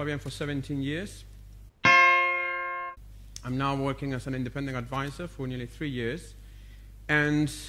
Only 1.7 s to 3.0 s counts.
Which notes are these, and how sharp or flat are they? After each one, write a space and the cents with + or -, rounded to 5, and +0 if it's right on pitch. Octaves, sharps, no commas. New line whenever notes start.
F4 +0 C5 +35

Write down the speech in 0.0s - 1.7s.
IBM for 17 years.